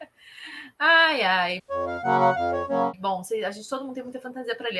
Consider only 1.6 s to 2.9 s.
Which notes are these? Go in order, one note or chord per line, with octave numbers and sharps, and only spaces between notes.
F2 C#5
F5
C#3 F#3 A#3 C#4 F#5
F#5
F2 F5
C#5
C#3 F#3 A#3 C#4 C#5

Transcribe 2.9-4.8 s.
Bom, a gente todo mundo tem muita fantasia para ler.